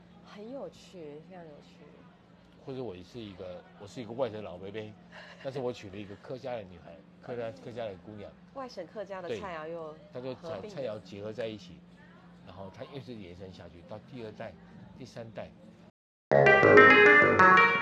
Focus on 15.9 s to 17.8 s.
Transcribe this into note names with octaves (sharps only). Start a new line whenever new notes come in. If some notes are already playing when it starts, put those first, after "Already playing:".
C#2
G4
G#1
C4
G#4
D4
G1
F#3
A#4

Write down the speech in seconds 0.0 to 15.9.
很有趣，非常有趣。或者我是一个我是一个外省老伯伯，但是我娶了一个客家的女孩，客家客家的姑娘。外省客家的菜肴又它就菜菜肴结合在一起，然后它一直延伸下去，到第二代、第三代，